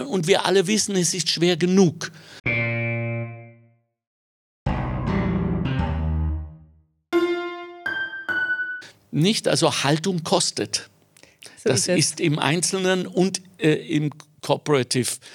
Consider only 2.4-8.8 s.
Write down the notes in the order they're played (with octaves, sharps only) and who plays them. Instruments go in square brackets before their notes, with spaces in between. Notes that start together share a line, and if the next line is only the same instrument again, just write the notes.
[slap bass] A#2
F#1 B1
A#1 E2 F#3 G3
C3
D#2
[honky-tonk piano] F4
G6
F#6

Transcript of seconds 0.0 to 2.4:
Und wir alle wissen, es ist schwer genug.